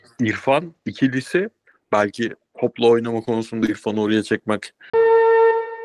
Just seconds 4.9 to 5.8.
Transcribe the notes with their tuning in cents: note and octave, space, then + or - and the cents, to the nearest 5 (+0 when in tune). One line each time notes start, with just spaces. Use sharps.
A#4 -45